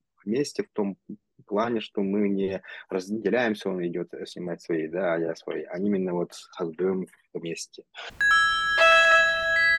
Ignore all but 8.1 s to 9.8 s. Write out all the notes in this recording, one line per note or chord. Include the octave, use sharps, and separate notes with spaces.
G#6
E6
E5
G#6
G#6
B6